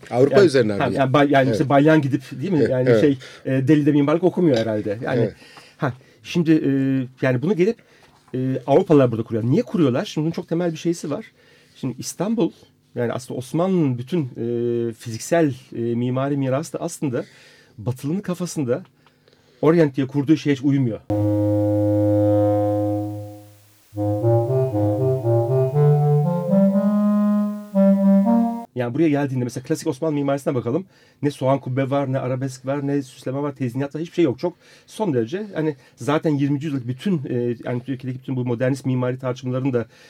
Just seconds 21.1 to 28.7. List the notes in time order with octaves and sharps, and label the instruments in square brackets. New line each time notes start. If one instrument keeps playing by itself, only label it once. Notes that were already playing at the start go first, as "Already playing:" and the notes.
Already playing: [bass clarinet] G#2
G#2
A#2
C3
G#2
C3
A#2
C3
D3
D3
F3
G3
G#3
G3
G3
A#3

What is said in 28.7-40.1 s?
Yani buraya geldiğinde mesela klasik Osmanlı mimarisine bakalım. Ne soğan kubbe var, ne arabesk var, ne süsleme var, tezinat var. Hiçbir şey yok. Çok son derece hani zaten 20. yüzyıllık bütün e, yani Türkiye'deki bütün bu modernist mimari tartışmaların da